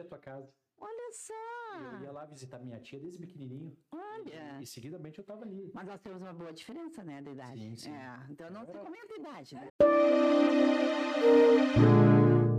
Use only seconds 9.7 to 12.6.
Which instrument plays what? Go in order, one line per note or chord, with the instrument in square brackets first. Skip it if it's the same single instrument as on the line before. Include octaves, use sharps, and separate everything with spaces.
[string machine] C4 D4 D#5 [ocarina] E4 [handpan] D5
[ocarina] A#4
[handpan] A#2 [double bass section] D3 G#3 [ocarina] F4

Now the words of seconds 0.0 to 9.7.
tua casa. Olha só. Eu ia lá visitar minha tia desde pequenininho. Olha. E seguidamente eu tava ali. Mas nós temos uma boa diferença, né, de idade. Sim, sim. É, então não se Era- comenta a idade, Eu né?